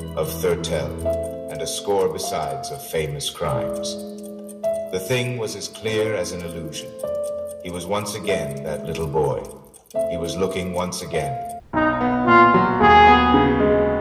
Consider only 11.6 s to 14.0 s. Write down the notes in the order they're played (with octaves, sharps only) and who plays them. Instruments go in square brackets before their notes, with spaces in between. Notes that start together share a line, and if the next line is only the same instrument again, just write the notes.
[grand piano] B1 [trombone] D#4
[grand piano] B3
[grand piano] A#2 [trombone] F4
[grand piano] F#3
[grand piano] D#2 [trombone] G#4
[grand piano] B3
C#3
G#3